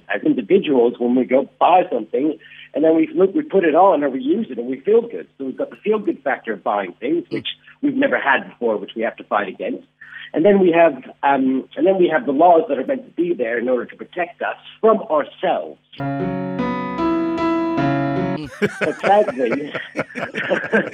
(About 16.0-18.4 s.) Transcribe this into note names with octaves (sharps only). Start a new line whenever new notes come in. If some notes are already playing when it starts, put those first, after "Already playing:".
Already playing: C#3
F#3
B3
E4
E4
C#3
F#3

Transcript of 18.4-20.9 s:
but sadly,